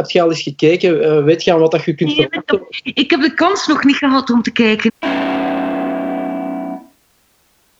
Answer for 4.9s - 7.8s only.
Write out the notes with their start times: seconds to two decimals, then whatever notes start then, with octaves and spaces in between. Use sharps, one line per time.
5.03 F#3 A3 B3 C#4 D#4 E4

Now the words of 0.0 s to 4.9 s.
Heb je al eens gekeken? Eh, weet je aan wat dat je kunt Nee, ik, verwachten? heb, ik heb de kans nog niet gehad om te kijken.